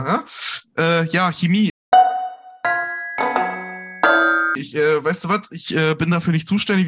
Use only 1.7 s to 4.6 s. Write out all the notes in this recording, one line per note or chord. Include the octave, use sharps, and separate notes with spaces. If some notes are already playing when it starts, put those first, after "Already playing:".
F#5
F4 G#6 B6
C#3 A3 B3 C#7
F#3
E4 C#5 D5 D#6 F6 G6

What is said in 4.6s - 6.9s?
Ich, äh, weißt du was? Ich äh, bin dafür nicht zuständig.